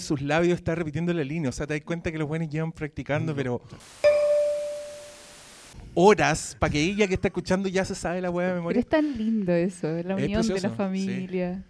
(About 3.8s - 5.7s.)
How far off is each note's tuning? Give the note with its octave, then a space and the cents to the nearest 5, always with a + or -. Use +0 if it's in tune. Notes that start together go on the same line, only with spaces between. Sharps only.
D5 +5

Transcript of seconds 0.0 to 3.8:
sus labios está repitiendo la línea. O sea, te das cuenta que los buenos llevan practicando, pero